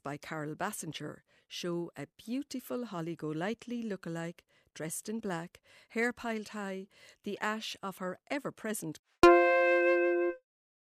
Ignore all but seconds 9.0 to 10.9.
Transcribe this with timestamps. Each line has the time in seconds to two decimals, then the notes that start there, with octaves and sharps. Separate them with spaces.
9.23 F4 C5